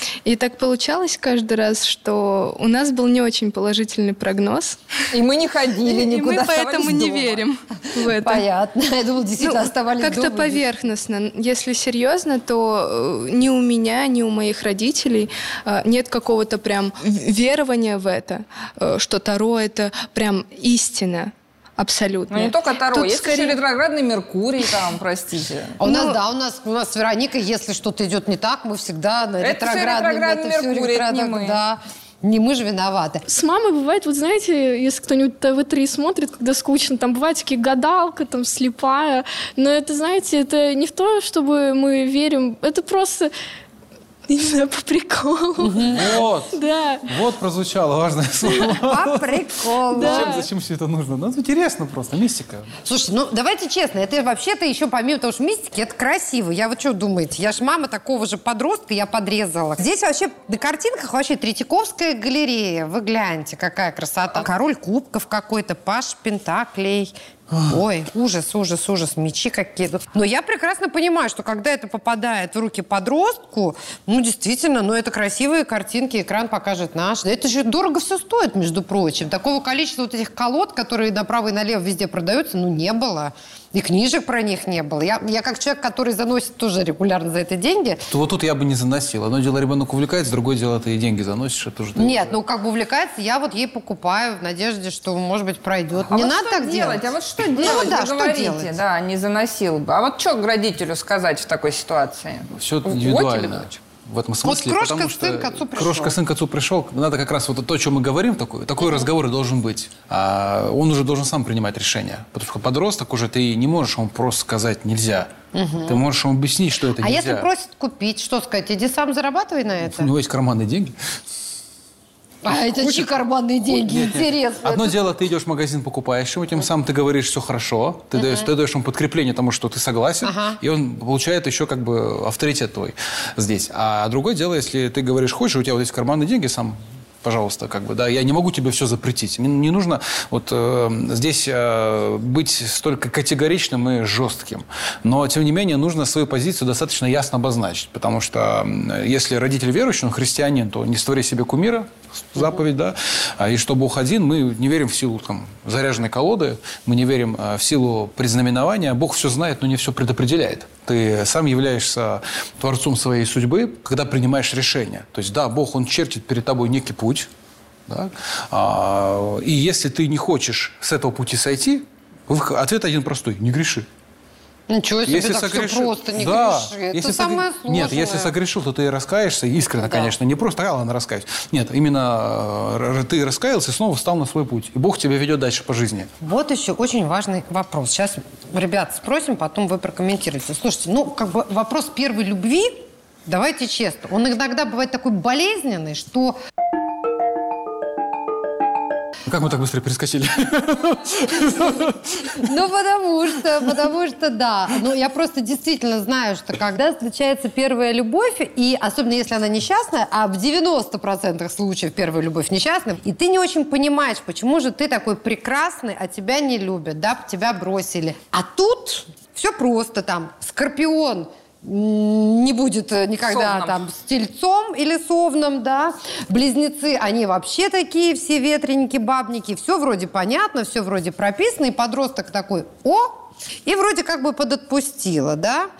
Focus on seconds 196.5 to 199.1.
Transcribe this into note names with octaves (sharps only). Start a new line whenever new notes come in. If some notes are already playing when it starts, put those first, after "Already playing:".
F5
D#4
A5
A#4
F5
D#4
A5
A4
D5
D4
A5
A4
D5
D4
A5
D5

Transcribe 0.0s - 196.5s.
И так получалось каждый раз, что у нас был не очень положительный прогноз. И мы не ходили И никуда, мы поэтому не дома. верим в это. Понятно. Я думала, действительно, Ну, оставались Как-то дома. поверхностно. Если серьезно, то э, ни у меня, ни у моих родителей нет какого-то прям верования в это, э, что Таро это прям истина. Абсолютно. Ну, не только Таро, Тут есть скорее- еще ретроградный Меркурий там, простите. А у нас, Ну, да, у нас, у нас с Вероникой, если что-то идет не так, мы всегда на Это ретроградном. ретроградный всё Меркурий, это не мы. Да. Не мы же виноваты. С мамой бывает, вот знаете, если кто-нибудь ТВ-3 смотрит, когда скучно, там бывает такие гадалка, там слепая, но это, знаете, это не в то, чтобы мы верим, это просто Не знаю, по приколу. Вот. Да. Вот прозвучало важное слово. По приколу. Зачем, зачем все это нужно? Ну, это интересно просто, мистика. Слушайте, ну давайте честно, это вообще-то еще помимо того, что мистики, это красиво. Я вот что думаете, я ж мама такого же подростка, я подрезала. Здесь вообще на картинках вообще Третьяковская галерея. Вы гляньте, какая красота. Король кубков какой-то, Паш Пентаклей. Ой, ужас, ужас, ужас, мечи какие-то. Но я прекрасно понимаю, что когда это попадает в руки подростку, ну, действительно, ну, это красивые картинки, экран покажет наш. Это же дорого все стоит, между прочим. Такого количества вот этих колод, которые направо и налево везде продаются, ну, не было. И книжек про них не было. Я, я как человек, который заносит тоже регулярно за это деньги. То вот тут я бы не заносил. Одно дело ребенок увлекается, другое дело ты и деньги заносишь. Это уже Нет, ну как бы увлекается, я вот ей покупаю в надежде, что, может быть, пройдет. А не вот надо что так делать. А вот что делать? да, Вы что говорите, делать? да, не заносил бы. А вот что к родителю сказать в такой ситуации? Все Вот индивидуально. дочь. В этом смысле. крошка потому сын что к отцу пришел. Крошка сын к отцу пришел. Надо как раз вот то, о чем мы говорим, такой, такой разговор и должен быть. А он уже должен сам принимать решение. Потому что подросток уже ты не можешь ему просто сказать нельзя. Ты можешь ему объяснить, что это А нельзя. если просит купить, что сказать? Иди сам зарабатывай на У это. него есть карманные деньги. А это чьи карманные деньги? Нет, нет. Интересно. Одно Это- дело, ты идешь в магазин, покупаешь ему, тем самым ты говоришь, все хорошо, ты, даешь, ты даешь ему подкрепление тому, что ты согласен, Ага. и он получает еще как бы авторитет твой здесь. А другое дело, если ты говоришь, хочешь, у тебя вот есть карманные деньги, сам пожалуйста, как бы, да, я не могу тебе все запретить. Не, не нужно вот э, здесь э, быть столько категоричным и жестким. Но, тем не менее, нужно свою позицию достаточно ясно обозначить. Потому что если родитель верующий, он христианин, то не створи себе кумира, заповедь, да, а, и что Бог один, мы не верим в силу там, заряженной колоды, мы не верим э, в силу предзнаменования. Бог все знает, но не все предопределяет. Ты сам являешься творцом своей судьбы, когда принимаешь решение. То есть, да, Бог, Он чертит перед тобой некий путь, да, а, и если ты не хочешь с этого пути сойти, ответ один простой– не греши. Ничего себе, Если так согрешил- все просто, не Да. греши. Это Если самое сложное. Нет, если согрешил, то ты раскаешься искренне, Да. конечно. Не просто, а ладно, раскаюсь. Нет, именно э, ты раскаялся и снова встал на свой путь. И Бог тебя ведет дальше по жизни. Вот еще очень важный вопрос. Сейчас, ребят, спросим, потом вы прокомментируете. Слушайте, ну, как бы вопрос первой любви, давайте честно, он иногда бывает такой болезненный, что...